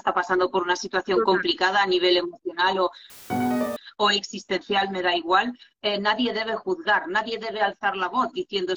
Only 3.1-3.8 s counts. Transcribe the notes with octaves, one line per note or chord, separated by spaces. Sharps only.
B2 G#3 B3 F#5
F#5
D#5
A#3 D5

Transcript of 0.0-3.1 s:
está pasando por una situación complicada a nivel emocional o,